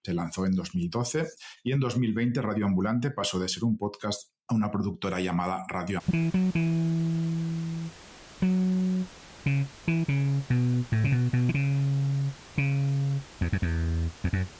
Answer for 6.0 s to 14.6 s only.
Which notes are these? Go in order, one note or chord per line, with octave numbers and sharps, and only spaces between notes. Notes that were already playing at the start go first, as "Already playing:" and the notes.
F#3
E3
F#3
E3
F#3
C#3
E3
C#3
B2
A2
C#3
B2
B2
E3
C#3
C#3
E2
F#2
E2
E2
F#2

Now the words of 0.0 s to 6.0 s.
Se lanzó en 2012 y en 2020 Radio Ambulante pasó de ser un podcast a una productora llamada Radio